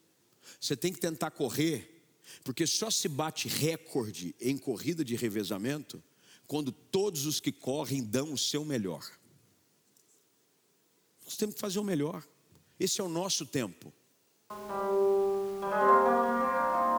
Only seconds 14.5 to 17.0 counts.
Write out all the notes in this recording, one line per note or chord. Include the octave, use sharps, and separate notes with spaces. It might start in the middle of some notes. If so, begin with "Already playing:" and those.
Already playing: G#3
G3
G3
G#3
C4
A#3
A#3
A#3
C4
D4
D#4 F4